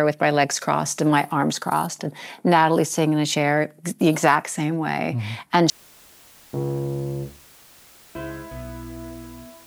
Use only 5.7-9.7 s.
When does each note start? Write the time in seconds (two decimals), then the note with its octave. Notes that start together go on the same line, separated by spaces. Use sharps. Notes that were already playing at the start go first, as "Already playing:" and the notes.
6.53 C#2
8.15 C#2 G#3 D#4 E4 C5
8.51 B1 B3